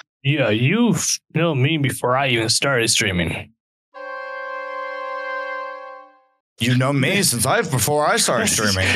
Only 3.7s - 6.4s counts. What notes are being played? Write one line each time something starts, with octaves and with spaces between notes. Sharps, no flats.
D4 C5 C#5 G5 C6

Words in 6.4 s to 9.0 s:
You know me since I before I started streaming.